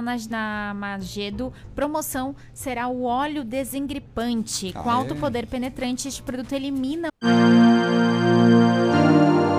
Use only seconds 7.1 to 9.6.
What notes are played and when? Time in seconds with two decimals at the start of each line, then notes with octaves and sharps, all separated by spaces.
7.21 A#2 F3 A#3 F4 G6
8.90 G2 D#3 A#3 D4 F4 F6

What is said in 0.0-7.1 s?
na, na Magedo, promoção será o óleo desengripante. Com Ah, alto é? poder penetrante, este produto elimina